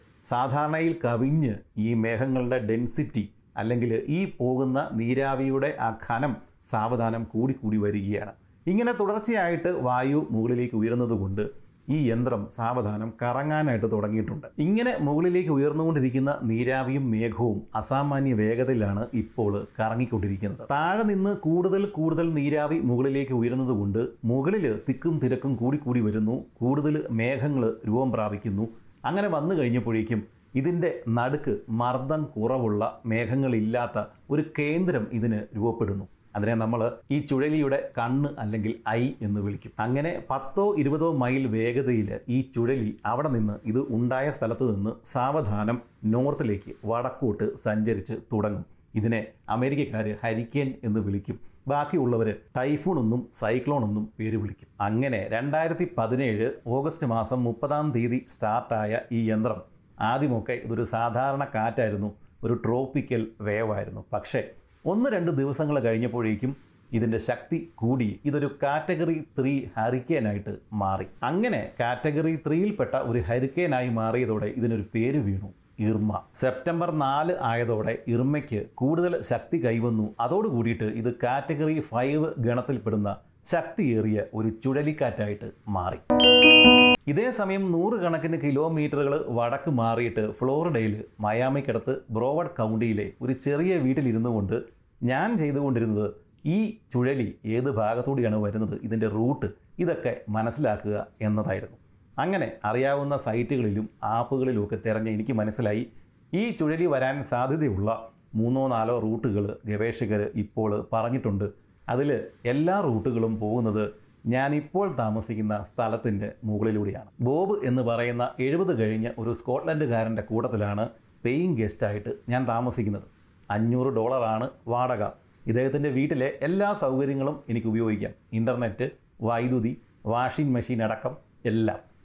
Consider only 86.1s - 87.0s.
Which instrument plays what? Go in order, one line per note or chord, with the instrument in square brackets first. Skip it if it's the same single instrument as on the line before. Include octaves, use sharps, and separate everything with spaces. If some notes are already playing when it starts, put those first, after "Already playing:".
Already playing: [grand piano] B3 D#4 D5
[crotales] G7
[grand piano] B4 [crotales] F7
[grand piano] D#4 [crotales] D#7
[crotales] F7
[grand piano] B3
[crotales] D#7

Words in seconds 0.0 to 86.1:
സാധാരണയിൽ കവിഞ്ഞ് ഈ മേഘങ്ങളുടെ ഡെൻസിറ്റി അല്ലെങ്കിൽ ഈ പോകുന്ന നീരാവിയുടെ ആ ഖനം സാവധാനം കൂടിക്കൂടി വരികയാണ്. ഇങ്ങനെ തുടർച്ചയായിട്ട് വായു മുകളിലേക്ക് ഉയരുന്നതുകൊണ്ട് ഈ യന്ത്രം സാവധാനം കറങ്ങാനായിട്ട് തുടങ്ങിയിട്ടുണ്ട്. ഇങ്ങനെ മുകളിലേക്ക് ഉയർന്നുകൊണ്ടിരിക്കുന്ന നീരാവിയും മേഘവും അസാമാന്യ വേഗതയിലാണ് ഇപ്പോൾ കറങ്ങിക്കൊണ്ടിരിക്കുന്നത്. താഴെ നിന്ന് കൂടുതൽ കൂടുതൽ നീരാവി മുകളിലേക്ക് ഉയരുന്നതുകൊണ്ട് മുകളിൽ തിക്കും തിരക്കും കൂടിക്കൂടി വരുന്നു. കൂടുതൽ മേഘങ്ങൾ രൂപം പ്രാപിക്കുന്നു. അങ്ങനെ വന്നു കഴിഞ്ഞപ്പോഴേക്കും ഇതിന്റെ നടുക്ക് മർദ്ദം കുറവുള്ള മേഘങ്ങളില്ലാത്ത ഒരു കേന്ദ്രം ഇതിന് രൂപപ്പെടുന്നു. അതിനെ നമ്മൾ ഈ ചുഴലിയുടെ കണ്ണ് അല്ലെങ്കിൽ ഐ എന്ന് വിളിക്കും. അങ്ങനെ പത്തോ ഇരുപതോ മൈൽ വേഗതയിൽ ഈ ചുഴലി അവിടെ നിന്ന് ഇത് ഉണ്ടായ സ്ഥലത്ത് നിന്ന് സാവധാനം നോർത്തിലേക്ക് വടക്കോട്ട് സഞ്ചരിച്ച് തുടങ്ങും. ഇതിനെ അമേരിക്കക്കാർ ഹരിക്കേൻ എന്ന് വിളിക്കും. ബാക്കിയുള്ളവർ ടൈഫൂൺ എന്നും സൈക്ലോൺ എന്നും പേര് വിളിക്കും. അങ്ങനെ രണ്ടായിരത്തി പതിനേഴ് ഓഗസ്റ്റ് മാസം മുപ്പതാം തീയതി സ്റ്റാർട്ടായ ഈ യന്ത്രം. ആദ്യമൊക്കെ ഇതൊരു സാധാരണ കാറ്റായിരുന്നു. ഒരു ട്രോപ്പിക്കൽ വേവായിരുന്നു. പക്ഷേ ഒന്ന് രണ്ട് ദിവസങ്ങൾ കഴിഞ്ഞപ്പോഴേക്കും ഇതിന്റെ ശക്തി കൂടി. ഇതൊരു കാറ്റഗറി ത്രീ ഹരിക്കേനായിട്ട് മാറി. അങ്ങനെ കാറ്റഗറി ത്രീയിൽപ്പെട്ട ഒരു ഹരിക്കേനായി മാറിയതോടെ ഇതിനൊരു പേര് വീണു. ഇർമ സെപ്റ്റംബർ നാല് ആയതോടെ ഇർമയ്ക്ക് കൂടുതൽ ശക്തി കൈവന്നു. അതോടുകൂടിയിട്ട് ഇത് കാറ്റഗറി ഫൈവ് ഗണത്തിൽപ്പെടുന്ന ശക്തിയേറിയ ഒരു ചുഴലിക്കാറ്റായിട്ട് മാറി.